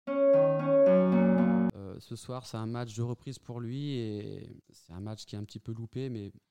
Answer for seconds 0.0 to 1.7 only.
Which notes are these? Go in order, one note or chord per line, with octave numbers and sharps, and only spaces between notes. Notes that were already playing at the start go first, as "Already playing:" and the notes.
C#4
D#3
C#4
F#2
A#2
A#2